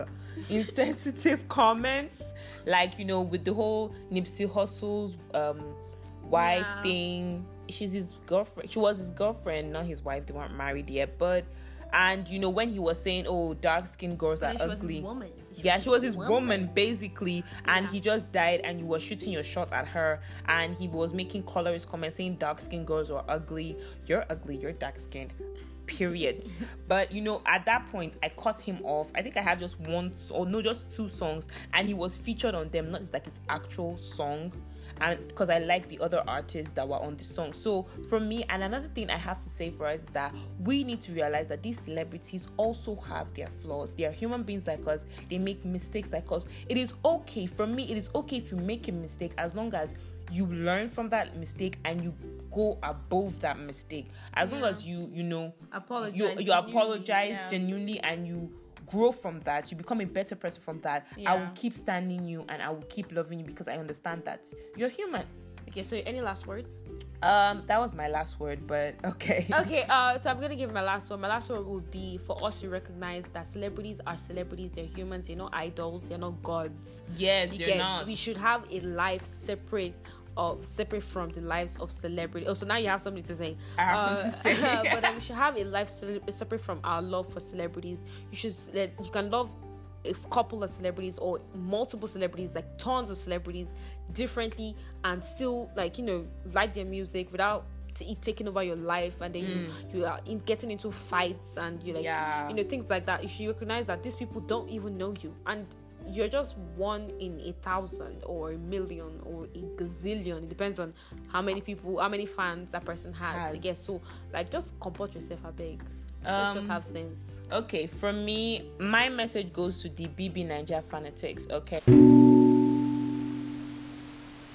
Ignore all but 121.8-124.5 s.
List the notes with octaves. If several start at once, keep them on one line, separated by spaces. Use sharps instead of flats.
B2 D4